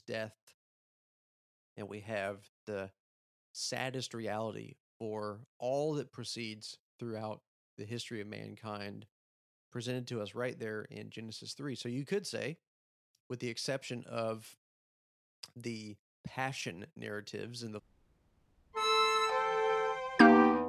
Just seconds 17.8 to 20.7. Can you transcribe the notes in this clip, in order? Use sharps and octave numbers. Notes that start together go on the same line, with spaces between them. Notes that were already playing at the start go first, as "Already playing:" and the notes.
A4 C6 E6
C5 G5
E2 A#3 D#4 G4 G6